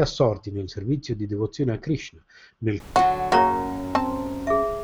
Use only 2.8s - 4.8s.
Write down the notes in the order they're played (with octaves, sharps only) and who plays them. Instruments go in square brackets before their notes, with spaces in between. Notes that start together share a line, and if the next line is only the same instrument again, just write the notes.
[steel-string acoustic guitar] D3 F#3 [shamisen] F#4
[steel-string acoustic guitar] F#2 [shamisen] C#3 F#3 A#3 [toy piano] F#4 C#5 A#5
[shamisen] C4 A5
[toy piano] G#4 E5